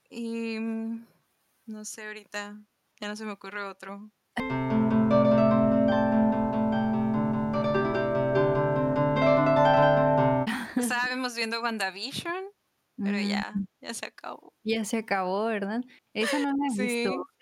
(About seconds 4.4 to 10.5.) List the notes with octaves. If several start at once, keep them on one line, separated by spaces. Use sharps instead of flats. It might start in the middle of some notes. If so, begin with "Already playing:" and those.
Already playing: C4 A4 C5
C3
A2
A2
C3 D5
D5
C3
E5
C4
C3
C4 G5 A5
A2
A2
A2
C3 G5
C3
D3
D3
C3 D5
D5
C3 G4
E4
C3 G4
C3
D3 G4
D3
C4
D3
C4 C5
D5 E5
D3
E5
D3 A5
G5
D3 E5
G5
C4
C3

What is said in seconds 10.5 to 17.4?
Estábamos viendo WandaVision, pero Mm, ya, ya se acabó. Ya se acabó, ¿verdad? Eso no me he Sí. visto.